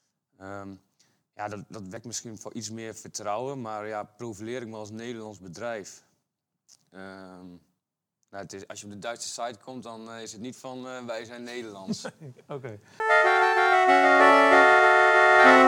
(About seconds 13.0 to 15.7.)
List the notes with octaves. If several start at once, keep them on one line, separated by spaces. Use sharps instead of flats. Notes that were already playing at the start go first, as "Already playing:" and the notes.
Already playing: A4
D#5 F5
F#4 F5 G5
G5 A5
F#4 F5 G5
E5 F#5
C#4 E5 F#5
D#5 F5
A4 D5 E5
F#4 D#5 F5
A4
F#4
G5
C4 E5 F#5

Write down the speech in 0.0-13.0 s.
Um, ja, dat, dat wekt misschien voor iets meer vertrouwen. Maar ja, profileer ik me als Nederlands bedrijf. Um, nou, het is, als je op de Duitse site komt, dan uh, is het niet van uh, wij zijn Nederlands. Oké. Okay.